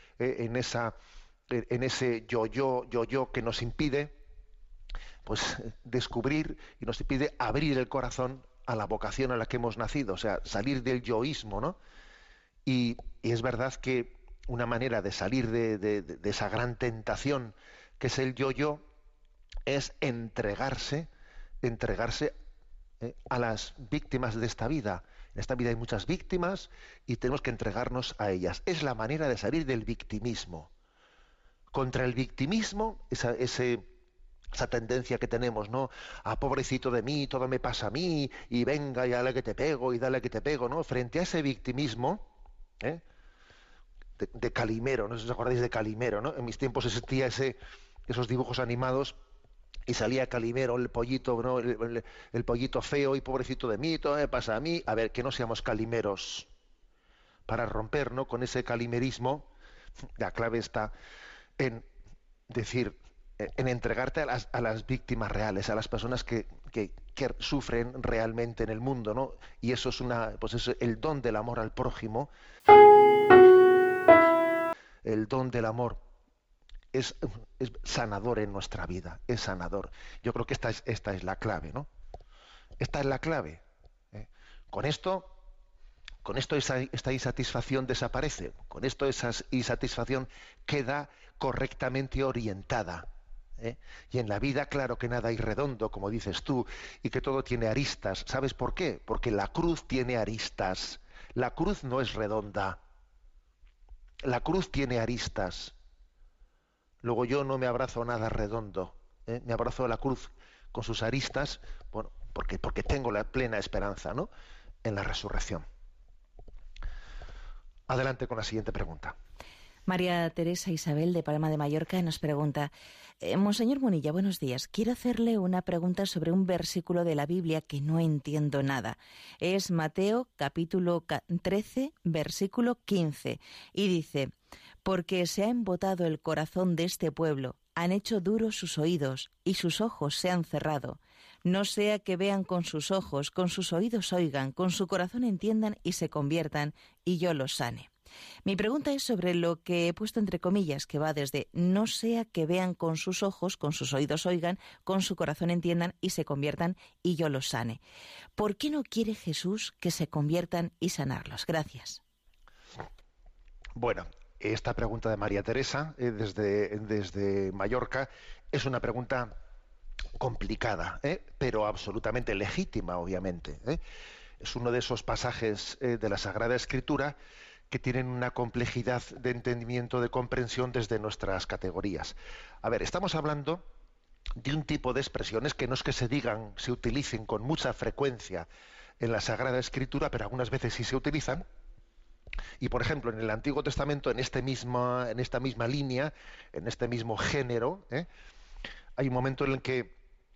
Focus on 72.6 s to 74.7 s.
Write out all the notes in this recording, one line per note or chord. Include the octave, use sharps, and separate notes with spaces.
G#4
F#4
E4